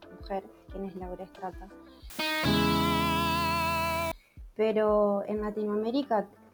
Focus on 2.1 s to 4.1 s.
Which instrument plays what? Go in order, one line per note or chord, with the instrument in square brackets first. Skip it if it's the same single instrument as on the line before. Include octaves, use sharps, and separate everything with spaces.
[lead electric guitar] D#4
[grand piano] E2 C#3 G#3 [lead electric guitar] E4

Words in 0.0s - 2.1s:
mujer, quien es Laura Estrata.